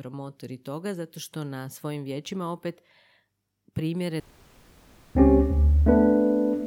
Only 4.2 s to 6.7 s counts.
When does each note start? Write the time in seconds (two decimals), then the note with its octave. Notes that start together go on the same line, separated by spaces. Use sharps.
5.15 C#2 C4 C#4 G4
5.50 D2
5.86 A3 B3 D4 B4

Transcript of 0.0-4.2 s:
promotori toga zato što na svojim vijećima opet primjere